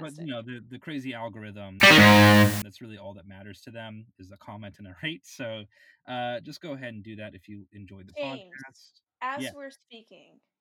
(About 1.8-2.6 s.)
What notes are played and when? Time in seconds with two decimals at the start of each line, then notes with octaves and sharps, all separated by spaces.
1.83 G3
1.90 D#3
1.98 G#2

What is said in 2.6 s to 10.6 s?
That's really all that matters to them is a comment and a rate. So uh, just go ahead and do that if you enjoyed the James, podcast. As yeah. we're speaking,